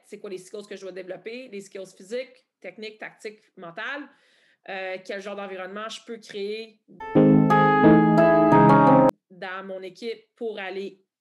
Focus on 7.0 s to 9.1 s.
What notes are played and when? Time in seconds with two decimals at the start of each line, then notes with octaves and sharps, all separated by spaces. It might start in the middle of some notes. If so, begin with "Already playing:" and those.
Already playing: A4
7.15 D#3 G#3 C4
7.50 G#4
7.83 E3 A3 D#4
8.18 E4
8.52 C#3 E3 G#3 D#4
8.69 C#4
8.87 C4